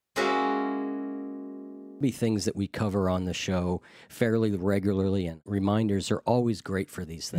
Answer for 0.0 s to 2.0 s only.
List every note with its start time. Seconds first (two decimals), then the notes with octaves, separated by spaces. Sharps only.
0.16 G#3 A#3 C#4 E4 F#4 E5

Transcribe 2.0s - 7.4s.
be things that we cover on the show fairly regularly and reminders are always great for these mm,